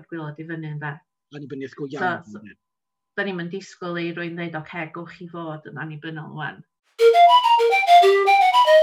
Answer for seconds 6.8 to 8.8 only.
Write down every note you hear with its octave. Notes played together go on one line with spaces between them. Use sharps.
A#4
F5
B5
A#5
A#4
G5
F5
G4
G5
F#5
B5
D#5